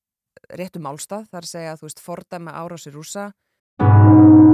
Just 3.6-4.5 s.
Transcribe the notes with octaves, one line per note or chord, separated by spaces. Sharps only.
G#2 B2 G#3 B3 C#4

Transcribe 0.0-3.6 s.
réttu málstað, þar að segja að þú veist fordæma árásir rúsa